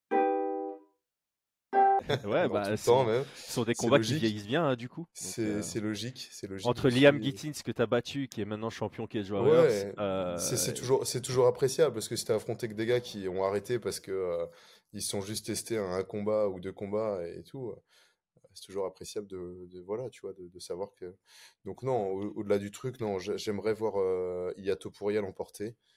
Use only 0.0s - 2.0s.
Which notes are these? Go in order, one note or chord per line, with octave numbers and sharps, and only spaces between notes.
D#4 G4 B4
G4 C5 E5